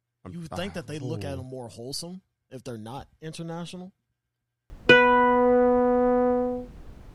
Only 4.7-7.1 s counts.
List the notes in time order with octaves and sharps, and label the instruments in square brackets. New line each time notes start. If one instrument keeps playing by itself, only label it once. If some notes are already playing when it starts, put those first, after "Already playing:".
[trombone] B3 [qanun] B4